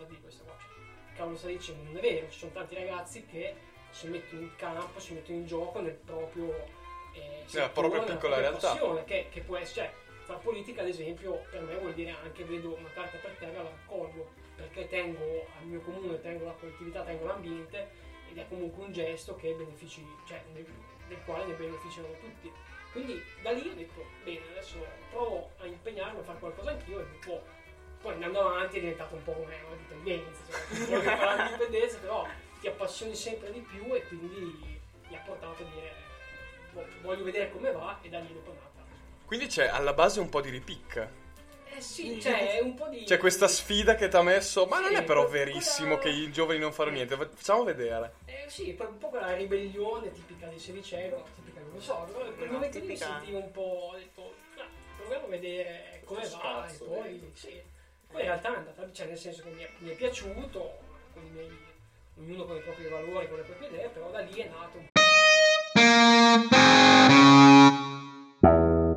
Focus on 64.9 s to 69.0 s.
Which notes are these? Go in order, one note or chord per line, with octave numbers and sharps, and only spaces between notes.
D#5
A#3
C4 G#4
C#3
E2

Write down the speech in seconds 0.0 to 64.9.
di questa qua? Cioè, che cavolo sta dicendo? Non è vero, ci sono tanti ragazzi che si mettono in campo, si mettono in gioco nel proprio... Eh, settore, propria piccola realtà. che, che può essere... Cioè, la politica, ad esempio, per me vuol dire anche vedo una carta per terra, la raccolgo, perché tengo al mio comune, tengo la collettività, tengo l'ambiente ed è comunque un gesto che benefici, cioè, del, del quale ne beneficiano tutti. Quindi da lì ho detto, bene, adesso provo a impegnarmi a fare qualcosa anch'io e dopo, poi andando avanti è diventato un po' come una dipendenza, cioè, vuoi fare la dipendenza, però ti appassioni sempre di più e quindi mi ha portato a dire, boh, voglio vedere come va e da lì dopo è nata. Quindi c'è alla base un po' di ripicca. Eh sì, c'è un po' di... C'è questa sfida che ti ha messo. Ma non Sì, è però verissimo quella- che i giovani non fanno niente. Facciamo vedere. Eh sì, un po' quella ribellione tipica di sedicenni, no, tipica non lo so, però in quel No, momento lì mi tipica. sentivo un po', ho detto, ah, proviamo a vedere come Questo va e poi sì. Poi in realtà è andata, cioè nel senso che mi è, mi è piaciuto, con i miei, ognuno con i propri valori, con le proprie idee, però da lì è nata un